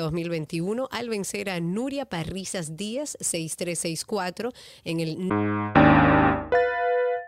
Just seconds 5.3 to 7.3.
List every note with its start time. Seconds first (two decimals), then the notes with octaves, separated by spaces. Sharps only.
5.31 G#2
5.75 G#1 D#2 C#4 D4 D5 G5
6.52 B4 F5 A6